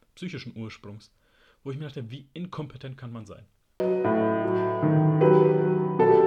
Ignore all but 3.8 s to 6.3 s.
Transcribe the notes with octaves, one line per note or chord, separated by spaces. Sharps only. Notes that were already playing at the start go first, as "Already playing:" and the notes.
Already playing: F#3 B4 D#5
A2
F#3
D#3
F#3 G4 B4
F#3
B2 A4
G4